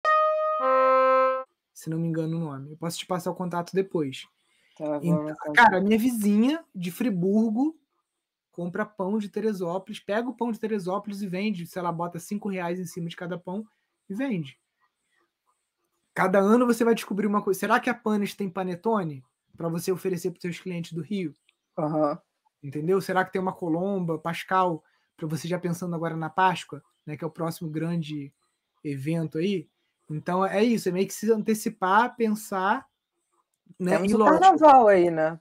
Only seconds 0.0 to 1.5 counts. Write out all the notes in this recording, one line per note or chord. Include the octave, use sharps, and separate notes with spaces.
D#5
C4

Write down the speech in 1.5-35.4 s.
se não me engano o nome. Eu posso te passar o contato depois. Tá, então, cara, minha vizinha de Friburgo compra pão de Teresópolis, pega o pão de Teresópolis e vende. Se ela bota cinco reais em cima de cada pão e vende. Cada ano você vai descobrir uma coisa. Será que a Panis tem panetone para você oferecer para os seus clientes do Rio? Aham. Uhum. Entendeu? Será que tem uma Colomba, Pascal, para você já pensando agora na Páscoa, né, que é o próximo grande evento aí. Então é isso, é meio que se antecipar, pensar. Né? Temos e, o lógico, carnaval aí, né?